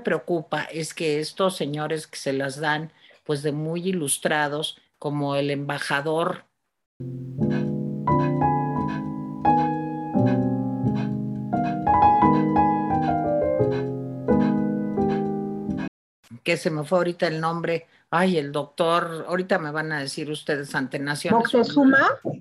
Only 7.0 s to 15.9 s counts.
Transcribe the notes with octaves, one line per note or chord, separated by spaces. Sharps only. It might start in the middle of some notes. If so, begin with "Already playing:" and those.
Already playing: C3 F3 B3
D3 F3 G#3 B3
D3 F3 C4 B5
G#5
D#3 G#3 C4 B5
D#3 B3 G#5
B2 G3 C4
C3 D#3 G#3
D#3 G3 B3 F5
G#5
B5
G#5
D#3 G#3 B3 B5
G#5
D#3 B3 G5
F5
D5
C5
C3 F3 C4 G#4
D#3 G#3 B3 B4
D#3 G#3 B3 G4
D#3 G3 C4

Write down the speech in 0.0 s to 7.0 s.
preocupa es que estos señores que se las dan pues de muy ilustrados como el embajador